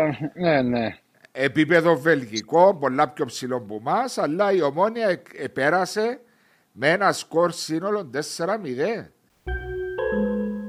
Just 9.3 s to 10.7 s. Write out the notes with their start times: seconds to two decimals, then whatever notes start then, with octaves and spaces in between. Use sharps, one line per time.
9.47 B1 F#4 G6
9.98 A4 B4 C5 G#6
10.12 G#3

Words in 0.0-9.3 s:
ναι, ναι. Επίπεδο βελγικό, πολλά πιο ψηλό από εμάς, αλλά η ομόνια επέρασε με ένα σκορ σύνολο 4-0.